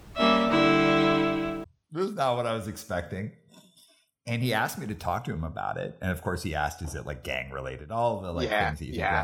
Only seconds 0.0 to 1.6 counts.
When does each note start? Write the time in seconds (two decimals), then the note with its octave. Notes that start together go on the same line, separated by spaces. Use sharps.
0.16 G3 A#3 C#4 D5 E5
0.50 D3 G3 E4